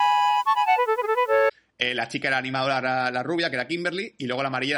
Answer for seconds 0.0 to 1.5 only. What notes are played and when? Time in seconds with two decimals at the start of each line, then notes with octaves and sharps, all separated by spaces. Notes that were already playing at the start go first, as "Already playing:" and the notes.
Already playing: G#5 B5
0.45 A5 C#6
0.55 G#5 B5
0.66 F#5 A5
0.76 B4
0.86 A4
0.97 B4
1.02 G#4
1.07 A4
1.17 B4
1.28 A4 C#5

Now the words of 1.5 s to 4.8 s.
Eh, la chica era animadora, la, la rubia, que era Kimberly, y luego la amarilla